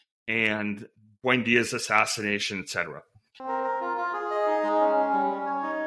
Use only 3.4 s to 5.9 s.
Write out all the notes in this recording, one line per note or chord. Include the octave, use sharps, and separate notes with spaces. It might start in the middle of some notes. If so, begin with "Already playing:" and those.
Already playing: C4
A#4
A#4
F4
F4
G#4
D#5
D#4
G#3
C#4
C#4
G3
C#4
C#5
D#4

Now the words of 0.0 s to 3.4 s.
and Buendia's assassination, etc.